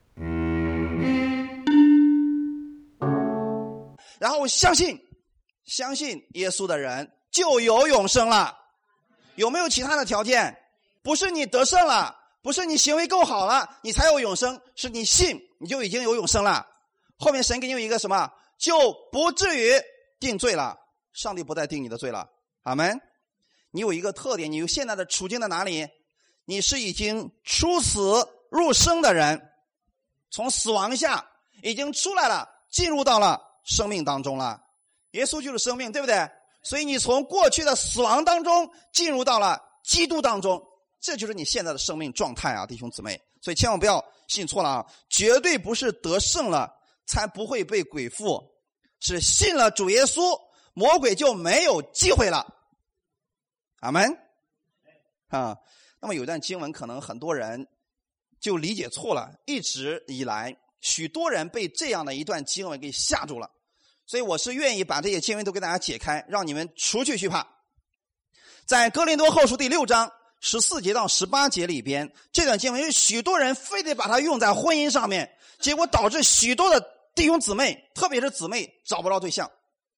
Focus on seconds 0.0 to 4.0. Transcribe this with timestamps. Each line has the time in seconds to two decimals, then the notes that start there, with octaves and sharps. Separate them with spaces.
0.18 E2
1.00 C4
1.67 D4
3.02 C#3 A3 F#4 C#5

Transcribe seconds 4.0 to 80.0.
然后相信，相信耶稣的人就有永生了。有没有其他的条件？不是你得胜了。不是你行为够好了，你才有永生，是你信你就已经有永生了。后面神给你有一个什么，就不至于定罪了。上帝不再定你的罪了。阿门。你有一个特点，你有现在的处境在哪里？你是已经出死入生的人，从死亡下已经出来了，进入到了生命当中了。耶稣就是生命，对不对？所以你从过去的死亡当中进入到了基督当中，这就是你现在的生命状态啊，弟兄姊妹。所以千万不要信错了啊，绝对不是得胜了才不会被鬼附，是信了主耶稣，魔鬼就没有机会了。阿门。啊，那么有段经文可能很多人就理解错了，一直以来许多人被这样的一段经文给吓住了。所以我是愿意把这些经文都给大家解开，让你们除去惧怕。在哥林多后书第六章十四节到十八节里边，这段经文有许多人非得把它用在婚姻上面，结果导致许多的弟兄姊妹，特别是姊妹找不着对象。